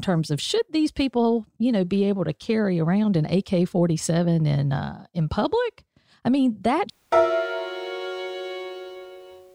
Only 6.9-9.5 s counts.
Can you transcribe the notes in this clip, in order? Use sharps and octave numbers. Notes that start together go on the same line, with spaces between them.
F4 F#4 A#4 C#5 E5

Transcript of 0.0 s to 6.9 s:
terms of should these people, you know, be able to carry around an AK-47 in uh, in public? I mean, that